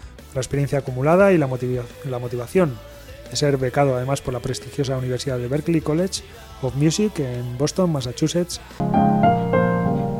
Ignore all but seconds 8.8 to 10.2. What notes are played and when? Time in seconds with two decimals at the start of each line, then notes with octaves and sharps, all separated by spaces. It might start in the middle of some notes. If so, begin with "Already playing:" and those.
Already playing: C#3 F3 G#3
8.94 C#3 F3 G#3 G5
9.23 A#2 F3 A#3 F5
9.53 A#2 F3 A#3 C5
9.83 C#3 G3 A#3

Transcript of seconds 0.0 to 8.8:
La experiencia acumulada y la, motiva- la motivación de ser becado además por la prestigiosa Universidad de Berklee College of Music en Boston, Massachusetts,